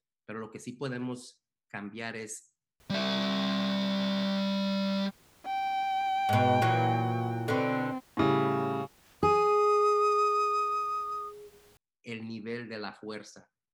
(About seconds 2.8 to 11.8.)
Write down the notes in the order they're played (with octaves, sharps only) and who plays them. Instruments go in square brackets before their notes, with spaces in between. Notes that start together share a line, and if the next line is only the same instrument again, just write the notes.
[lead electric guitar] G3 E5
[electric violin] G5
[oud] G#2 B2
A#2 E3 F#3
[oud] B2 D3 [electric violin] C4
[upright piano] A2 C#3 G3
[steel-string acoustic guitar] G#4 [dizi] D#6